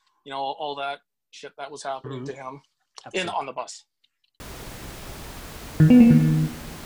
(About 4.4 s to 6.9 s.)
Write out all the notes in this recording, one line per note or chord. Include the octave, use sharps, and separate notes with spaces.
D#3
B3
A#3
D#3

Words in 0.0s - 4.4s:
you know all that shit that was happening Mhm. to him in on the bus.